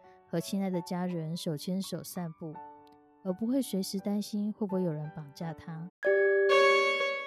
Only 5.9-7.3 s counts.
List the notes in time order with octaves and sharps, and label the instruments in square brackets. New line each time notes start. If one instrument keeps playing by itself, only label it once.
[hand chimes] G4 D5 G#6
[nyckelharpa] C#5